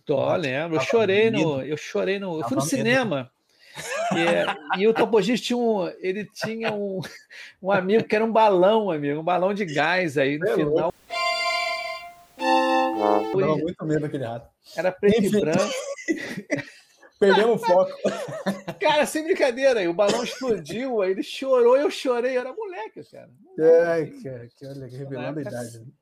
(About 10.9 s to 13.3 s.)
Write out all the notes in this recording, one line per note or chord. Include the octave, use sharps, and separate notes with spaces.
E5 F5 C6 D7
C4 E4 G5 A5 A#5
G#2 A4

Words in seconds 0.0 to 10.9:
Tô, lembro. Eu chorei no. Eu chorei no. Eu fui no cinema. E, é, e, o Topo Gigi tinha um. Ele tinha um, um amigo que era um balão, amigo, um balão de gás aí no é final.